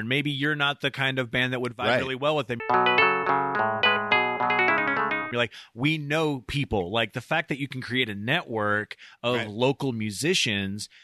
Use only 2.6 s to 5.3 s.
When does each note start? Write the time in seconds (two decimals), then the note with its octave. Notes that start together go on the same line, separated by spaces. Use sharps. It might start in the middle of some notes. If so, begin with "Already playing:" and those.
Already playing: A4
2.70 B2 F#3
2.86 B4
2.98 C#3 F#3 A4
3.26 C#3 F#3
3.55 A2 G#3
3.83 A2 G#3 B4
4.11 B2 F#3 G#4
4.40 B2 F#3
4.50 G#4
4.59 F#4
4.68 C#3 G#3 E4
4.78 D#4
4.88 C#4
4.97 C#3 G#3 A3
5.11 D#4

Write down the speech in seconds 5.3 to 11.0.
You're like, we know people. Like the fact that you can create a network of Right. local musicians